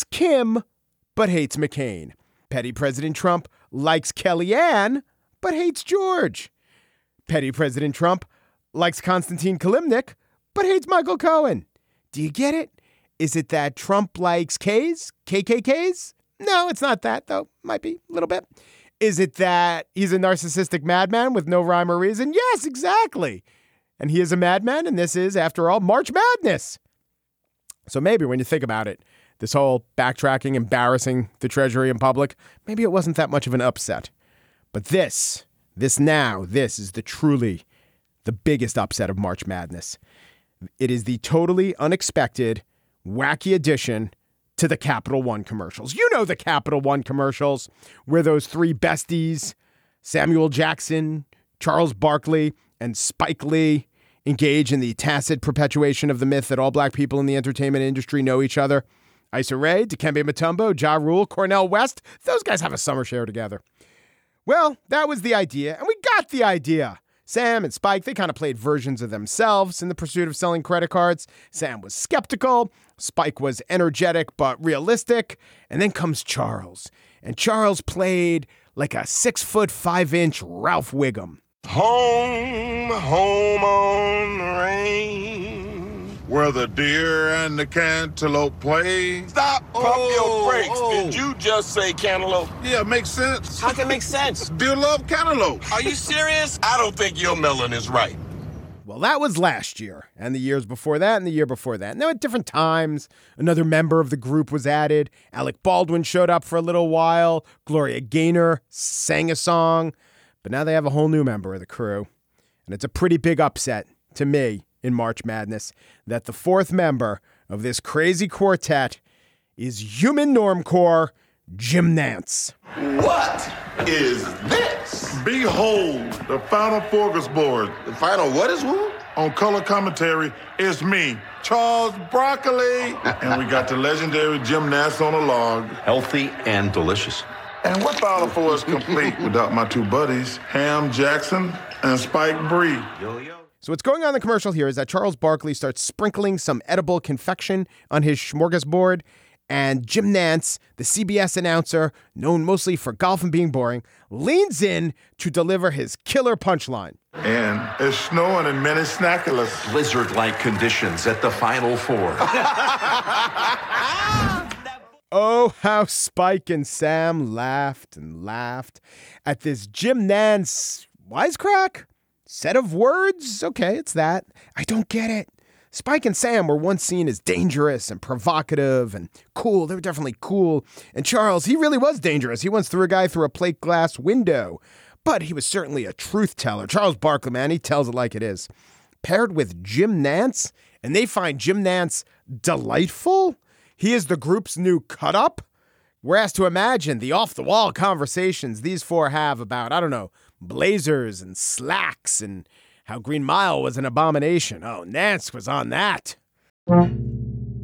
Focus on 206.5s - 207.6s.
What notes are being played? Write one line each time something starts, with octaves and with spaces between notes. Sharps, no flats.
C2 A#2 F3 G#3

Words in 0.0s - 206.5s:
Kim but hates McCain. Petty President Trump likes Kellyanne but hates George. Petty President Trump likes Konstantin Kilimnik but hates Michael Cohen. Do you get it? Is it that Trump likes K's, KKKs? No, it's not that, though. Might be a little bit. Is it that he's a narcissistic madman with no rhyme or reason? Yes, exactly. And he is a madman, and this is, after all, March Madness. So maybe when you think about it, this whole backtracking, embarrassing the Treasury in public, maybe it wasn't that much of an upset. But this, this now, this is the truly the biggest upset of March Madness. It is the totally unexpected, wacky addition to the Capital One commercials. You know the Capital One commercials where those three besties, Samuel Jackson, Charles Barkley, and Spike Lee, engage in the tacit perpetuation of the myth that all black people in the entertainment industry know each other. Issa Rae, Dikembe Mutombo, Ja Rule, Cornel West, those guys have a summer share together. Well, that was the idea, and we got the idea. Sam and Spike, they kind of played versions of themselves in the pursuit of selling credit cards. Sam was skeptical, Spike was energetic but realistic. And then comes Charles. And Charles played like a six foot five inch Ralph Wiggum. Home, home on the range where the deer and the cantaloupe play. Stop! Pump oh, your brakes. Oh. Did you just say cantaloupe? Yeah, makes sense. How can it make sense? Deer love cantaloupe. Are you serious? I don't think your melon is right. Well, that was last year, and the years before that, and the year before that. Now, at different times, another member of the group was added. Alec Baldwin showed up for a little while. Gloria Gaynor sang a song. But now they have a whole new member of the crew. And it's a pretty big upset to me in March Madness that the fourth member of this crazy quartet is human normcore Jim Nantz. What is this? Behold, the final focus board. The final what is who? On color commentary, it's me, Charles Broccoli. and we got the legendary Jim Nantz on a log. Healthy and delicious. And what Final Four is complete without my two buddies, Ham Jackson and Spike Bree? So what's going on in the commercial here is that Charles Barkley starts sprinkling some edible confection on his smorgasbord, and Jim Nantz, the CBS announcer, known mostly for golf and being boring, leans in to deliver his killer punchline. And it's snowing in Minneapolis. Blizzard-like conditions at the Final Four. Oh, how Spike and Sam laughed and laughed at this Jim Nantz wisecrack set of words. Okay, it's that. I don't get it. Spike and Sam were once seen as dangerous and provocative and cool. They were definitely cool. And Charles, he really was dangerous. He once threw a guy through a plate glass window, but he was certainly a truth teller. Charles Barkley, man, he tells it like it is. Paired with Jim Nantz, and they find Jim Nantz delightful. He is the group's new cut up. We're asked to imagine the off the wall conversations these four have about, I don't know, blazers and slacks and how Green Mile was an abomination. Oh, Nantz was on that.